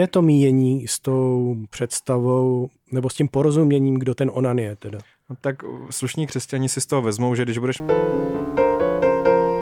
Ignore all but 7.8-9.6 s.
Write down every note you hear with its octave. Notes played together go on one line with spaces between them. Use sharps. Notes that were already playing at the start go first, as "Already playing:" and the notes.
Already playing: D#3
F3 A4 B4
C#3
D2
D2 A#4 C5
F3 B4 C#5
C#3 A#4 C5
F3 A#4 C5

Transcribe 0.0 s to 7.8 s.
je to míjení s tou představou, nebo s tím porozuměním, kdo ten onan je teda? No, tak slušní křesťani si z toho vezmou, že když budeš